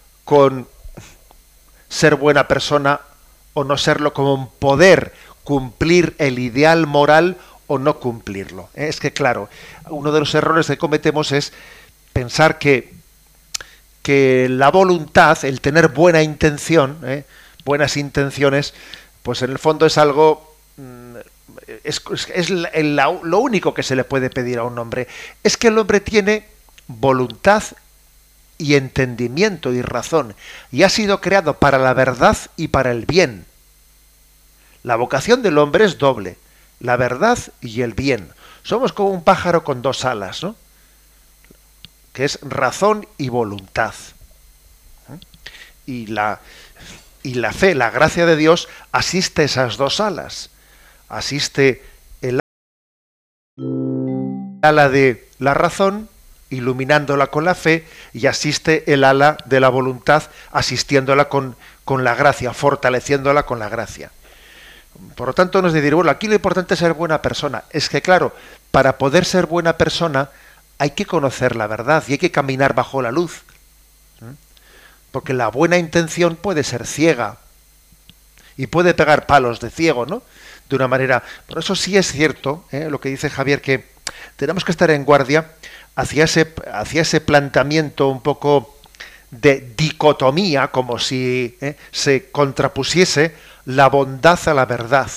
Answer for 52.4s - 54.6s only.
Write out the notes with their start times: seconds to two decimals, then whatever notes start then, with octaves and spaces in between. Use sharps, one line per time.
53.59 C3 E4 A4
54.08 G3